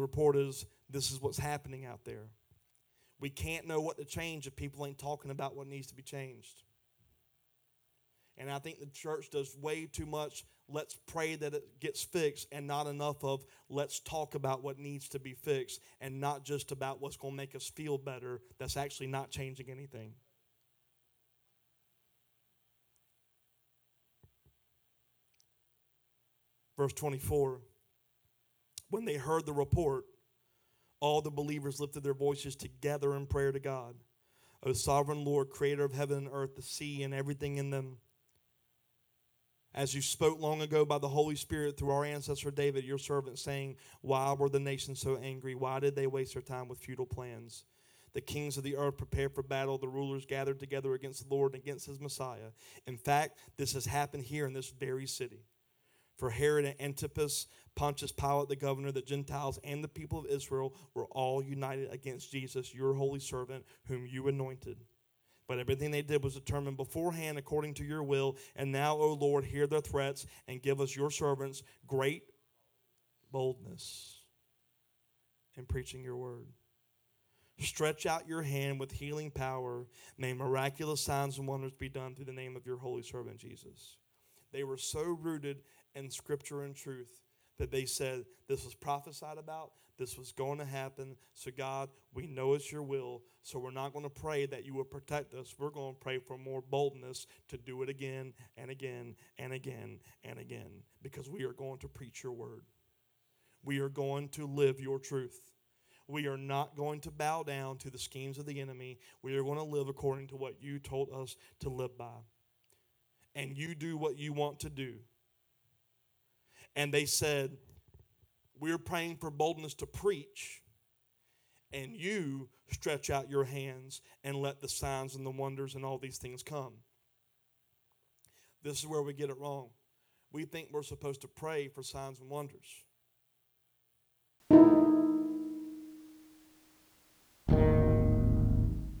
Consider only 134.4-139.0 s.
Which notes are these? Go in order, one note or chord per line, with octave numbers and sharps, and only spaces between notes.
D#4 E4
D1 G#1 D#2 D#3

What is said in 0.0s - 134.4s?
report is, this is what's happening out there. We can't know what to change if people ain't talking about what needs to be changed. And I think the church does way too much let's pray that it gets fixed and not enough of let's talk about what needs to be fixed and not just about what's going to make us feel better that's actually not changing anything. Verse 24 When they heard the report, all the believers lifted their voices together in prayer to God. O sovereign Lord, creator of heaven and earth, the sea, and everything in them as you spoke long ago by the Holy Spirit through our ancestor David, your servant, saying, Why were the nations so angry? Why did they waste their time with futile plans? The kings of the earth prepared for battle. The rulers gathered together against the Lord and against his Messiah. In fact, this has happened here in this very city. For Herod and Antipas, Pontius Pilate, the governor, the Gentiles, and the people of Israel were all united against Jesus, your holy servant, whom you anointed. But everything they did was determined beforehand according to your will. And now, O Lord, hear their threats and give us, your servants, great boldness in preaching your word. Stretch out your hand with healing power. May miraculous signs and wonders be done through the name of your holy servant Jesus. They were so rooted in scripture and truth that they said this was prophesied about, this was going to happen. So, God, we know it's your will. So, we're not going to pray that you will protect us. We're going to pray for more boldness to do it again and again and again and again because we are going to preach your word. We are going to live your truth. We are not going to bow down to the schemes of the enemy. We are going to live according to what you told us to live by. And you do what you want to do. And they said, we're praying for boldness to preach, and you stretch out your hands and let the signs and the wonders and all these things come. This is where we get it wrong. We think we're supposed to pray for signs and wonders.